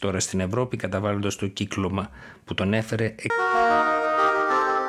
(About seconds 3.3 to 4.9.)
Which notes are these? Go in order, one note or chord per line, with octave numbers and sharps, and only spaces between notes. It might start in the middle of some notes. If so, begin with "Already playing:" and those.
Already playing: A#4
F#4
A#3
D#4
D#4
D#4
G4 A#4
G4
C4 A4
G4